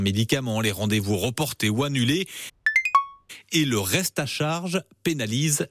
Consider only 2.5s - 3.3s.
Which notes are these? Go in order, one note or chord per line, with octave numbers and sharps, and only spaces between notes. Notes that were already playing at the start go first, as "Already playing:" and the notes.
A6
C7
D#7
C#6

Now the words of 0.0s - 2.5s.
médicaments, les rendez-vous reportés ou annulés